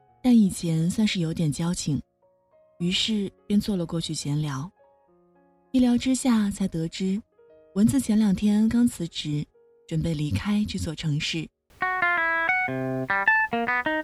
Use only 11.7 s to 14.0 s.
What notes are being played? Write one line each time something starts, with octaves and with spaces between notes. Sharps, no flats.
F#4
F4
E4
F#5
C3
G3
A5
A#3
B3
D#4